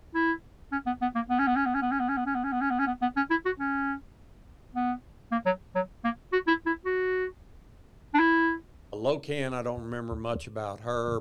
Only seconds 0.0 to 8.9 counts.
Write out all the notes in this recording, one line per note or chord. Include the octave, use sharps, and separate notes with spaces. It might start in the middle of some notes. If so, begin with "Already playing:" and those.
E4
C#4
B3
B3
A#3
B3
C#4
B3
C#4
B3
C#4
B3
C#4
B3
C#4
B3
C#4
B3
C#4
B3
C#4
B3
C#4
B3
B3
C#4
E4
F#4
C#4
B3
A#3
F#3
F#3
A#3
F#4
E4
E4
F#4
D4
E4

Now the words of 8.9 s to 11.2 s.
Locan, I don't remember much about her,